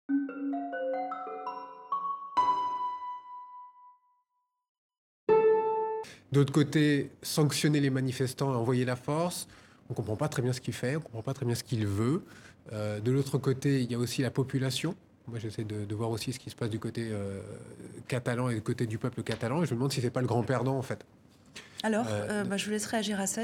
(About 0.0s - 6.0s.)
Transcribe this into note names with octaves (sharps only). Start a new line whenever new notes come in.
C#4
B4
F5
C5
F#5
E6
A4
B5
C#6
B5
A4